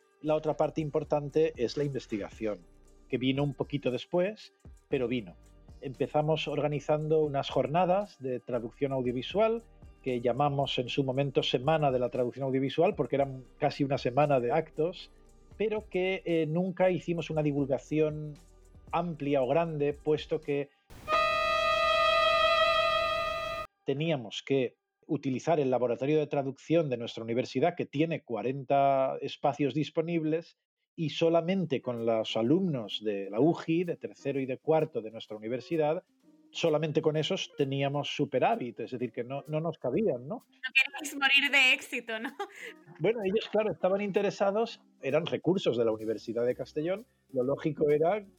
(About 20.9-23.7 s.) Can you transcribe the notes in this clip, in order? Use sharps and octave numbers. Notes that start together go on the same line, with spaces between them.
D#5 E5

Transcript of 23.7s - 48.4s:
teníamos que utilizar el laboratorio de traducción de nuestra universidad, que tiene 40 espacios disponibles, y solamente con los alumnos de la UGI, de tercero y de cuarto de nuestra universidad, solamente con esos teníamos superávit, es decir, que no, no nos cabían, ¿no? No queréis morir de éxito, ¿no? Bueno, ellos, claro, estaban interesados, eran recursos de la Universidad de Castellón, lo lógico era